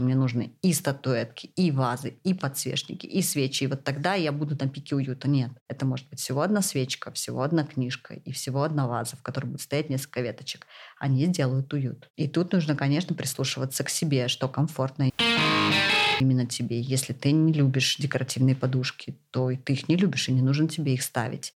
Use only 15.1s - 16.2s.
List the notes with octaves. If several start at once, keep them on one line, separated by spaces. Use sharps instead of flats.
A#3
D#3 G#3
G3
G#4 A4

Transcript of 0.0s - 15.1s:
мне нужны и статуэтки, и вазы, и подсвечники, и свечи. И вот тогда я буду на пике уюта. Нет. Это может быть всего одна свечка, всего одна книжка и всего одна ваза, в которой будет стоять несколько веточек. Они сделают уют. И тут нужно, конечно, прислушиваться к себе, что комфортно